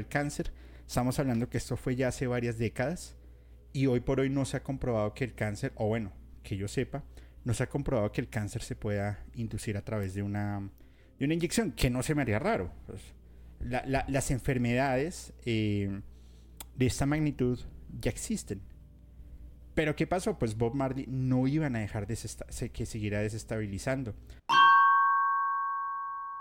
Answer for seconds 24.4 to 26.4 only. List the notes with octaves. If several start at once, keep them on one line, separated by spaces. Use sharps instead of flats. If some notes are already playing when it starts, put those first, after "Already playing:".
A#5 C6 C#6 G6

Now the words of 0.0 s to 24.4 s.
el cáncer. Estamos hablando que esto fue ya hace varias décadas y hoy por hoy no se ha comprobado que el cáncer, o bueno, que yo sepa, no se ha comprobado que el cáncer se pueda inducir a través de una de una inyección, que no se me haría raro. Pues, las enfermedades eh, de esta magnitud ya existen. Pero ¿qué pasó? Pues Bob Marley no iban a dejar de que siguiera desestabilizando.